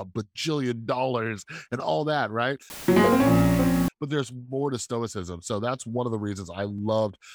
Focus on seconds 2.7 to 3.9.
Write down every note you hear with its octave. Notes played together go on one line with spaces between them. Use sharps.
F#3
G#3
A#3
C4
A#1 A#2 F3 C#4
C4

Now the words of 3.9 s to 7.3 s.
But there's more to stoicism. So that's one of the reasons i loved